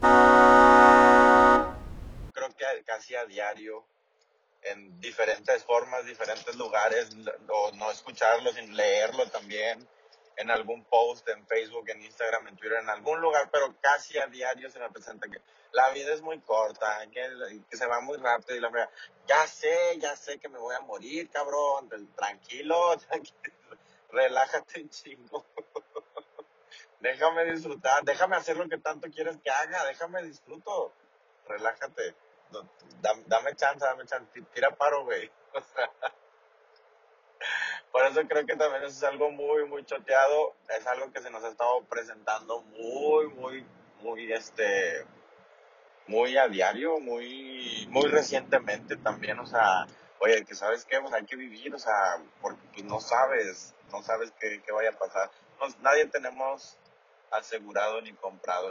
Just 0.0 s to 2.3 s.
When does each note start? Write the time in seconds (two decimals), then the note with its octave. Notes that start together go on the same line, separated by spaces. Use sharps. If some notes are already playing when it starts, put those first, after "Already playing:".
0.03 B3 C#4 D#4 F#4